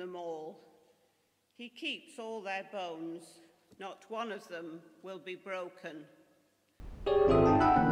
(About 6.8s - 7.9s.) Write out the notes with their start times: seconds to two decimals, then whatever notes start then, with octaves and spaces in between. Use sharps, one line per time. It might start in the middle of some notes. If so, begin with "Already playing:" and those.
7.06 G4 G#4 C#5 D5
7.27 G#1 C4 F4 A4 E5 D#6
7.46 G#2 D#4 G5 A5
7.60 F#5 G5 B5 E6 F#6
7.76 D3 E3 A#3 C#4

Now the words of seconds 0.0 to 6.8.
them all. He keeps all their bones, not one of them will be broken.